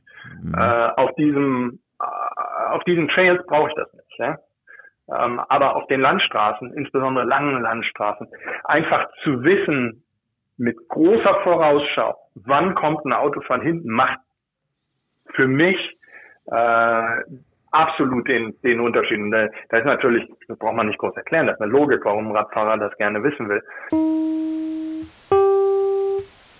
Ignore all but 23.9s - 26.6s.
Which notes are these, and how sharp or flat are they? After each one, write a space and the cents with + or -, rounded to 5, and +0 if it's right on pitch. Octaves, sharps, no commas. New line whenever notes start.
D#4 +30
G4 +0